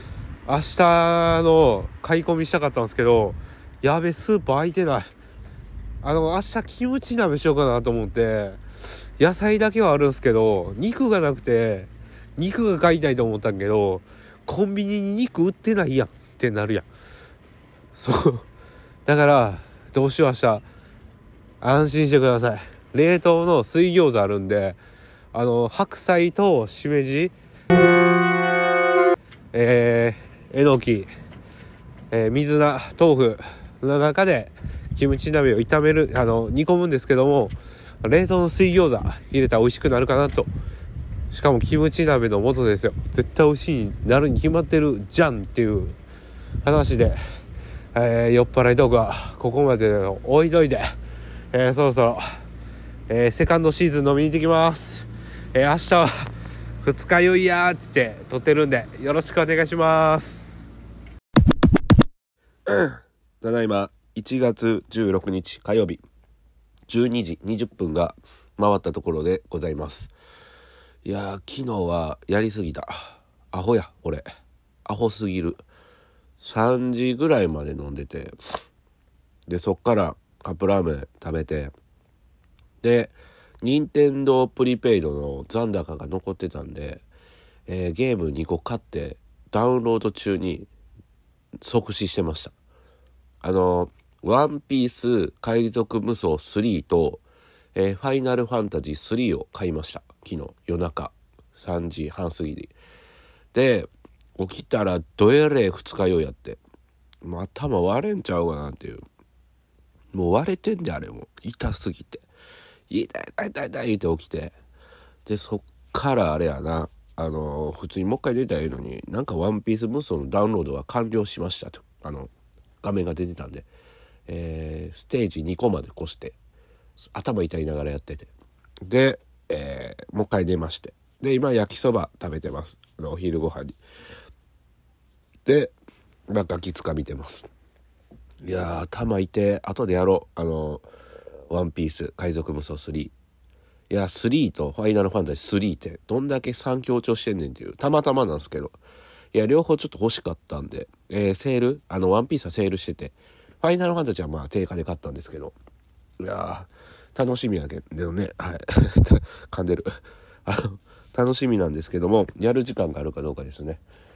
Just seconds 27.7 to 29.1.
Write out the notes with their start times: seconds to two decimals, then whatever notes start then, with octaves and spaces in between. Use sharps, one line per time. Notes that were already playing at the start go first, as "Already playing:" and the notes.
Already playing: F3 F#4
28.97 F4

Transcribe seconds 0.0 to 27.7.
う。明日の買い込みしたかったんですけどやべスーパー空いてない。あの明日キムチ鍋しようかなと思って野菜だけはあるんですけど肉がなくて肉が買いたいと思ったんけどコンビニに肉売ってないやんってなるやん。そう。だからどうしよう明日。安心してください。冷凍の水餃子あるんであの白菜としめじ